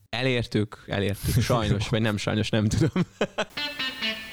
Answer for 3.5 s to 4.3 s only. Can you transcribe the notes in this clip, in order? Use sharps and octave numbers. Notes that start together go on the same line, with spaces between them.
D4
C4
A3